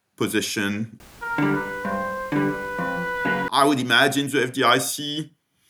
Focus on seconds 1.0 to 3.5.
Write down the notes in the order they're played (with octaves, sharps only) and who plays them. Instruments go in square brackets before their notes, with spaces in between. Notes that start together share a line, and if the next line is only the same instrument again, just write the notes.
[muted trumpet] A#4
[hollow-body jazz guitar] D3 G3
[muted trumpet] B4
[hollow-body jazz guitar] G2 [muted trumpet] C5
[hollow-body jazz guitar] D3 G3 [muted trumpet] B4
[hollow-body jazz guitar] F2
C#3 F#3 A#3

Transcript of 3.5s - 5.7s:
I would imagine the FDIC